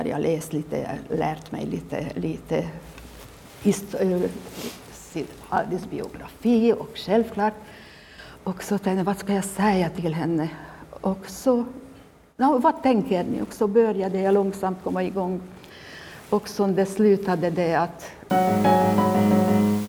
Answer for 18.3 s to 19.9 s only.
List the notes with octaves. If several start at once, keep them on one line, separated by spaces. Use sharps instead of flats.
F#3 F#5
G#2
F#3 G#5
G#2
F#3 B5
G#2
F#3
G#2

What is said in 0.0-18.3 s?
Jag har läst lite, lärt mig lite, lite Aldis biografi och självklart. Och så tänkte jag, vad ska jag säga till henne? Och så, no, vad tänker ni? Och så började jag långsamt komma igång. Och så det slutade det att